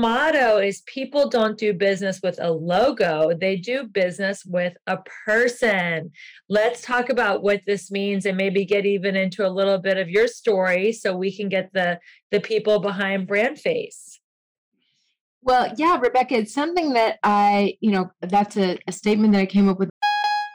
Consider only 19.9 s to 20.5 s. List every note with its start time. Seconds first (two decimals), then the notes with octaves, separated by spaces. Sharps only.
20.03 G#5
20.24 G#5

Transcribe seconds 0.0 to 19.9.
motto is people don't do business with a logo, they do business with a person. Let's talk about what this means and maybe get even into a little bit of your story so we can get the the people behind brand face. Well, yeah, Rebecca, it's something that I, you know, that's a, a statement that I came up with